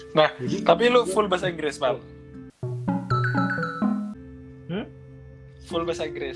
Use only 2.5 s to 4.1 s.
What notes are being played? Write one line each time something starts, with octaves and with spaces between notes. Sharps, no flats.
B2
F#3 C#4
B2 E6
F#6
F#3 C#4 E6
F#6
E3 E6
G#3 B3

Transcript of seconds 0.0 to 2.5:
Nah Jadi, tapi lu full bahasa Inggris bang?